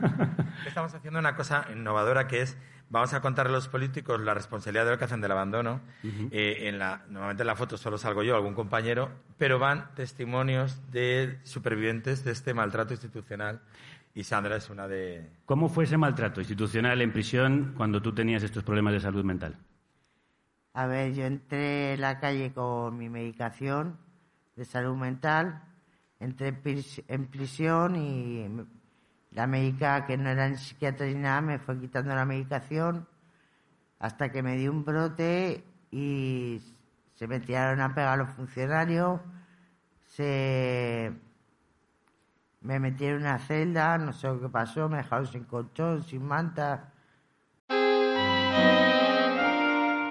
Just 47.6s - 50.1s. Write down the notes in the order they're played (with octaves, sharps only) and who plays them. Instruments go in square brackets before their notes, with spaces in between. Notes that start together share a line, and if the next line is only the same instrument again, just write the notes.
[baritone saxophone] C4 [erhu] G#4
[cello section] G2 F3 [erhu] B5
[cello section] F#3 B3 D#4 [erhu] D#5
[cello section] B3 C#4 G#4
[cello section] D4 F4 A#4 [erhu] F5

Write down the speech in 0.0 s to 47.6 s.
Estamos haciendo una cosa innovadora que es, vamos a contar a los políticos la responsabilidad de lo que hacen del abandono. Eh, en la, normalmente en la foto solo salgo yo, algún compañero, pero van testimonios de supervivientes de este maltrato institucional y Sandra es una de... ¿Cómo fue ese maltrato institucional en prisión cuando tú tenías estos problemas de salud mental? A ver, yo entré en la calle con mi medicación de salud mental, entré en pris- en prisión y la médica, que no era ni psiquiatra ni nada, me fue quitando la medicación hasta que me dio un brote y se me tiraron a pegar los funcionarios, se me metieron en una celda, no sé lo que pasó, me dejaron sin colchón, sin manta.